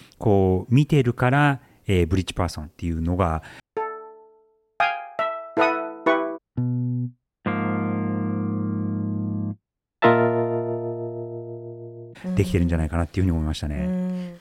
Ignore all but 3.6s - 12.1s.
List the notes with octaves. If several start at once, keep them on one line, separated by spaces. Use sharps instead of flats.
A4
F5 G5 G#5 D#6
E5
E4 A4 B4 E5 F#5 D#6
E4 G4 B4 C#6
B2
G#2 F3 A#3
A#2 F4 A#4 D#5 E5 A5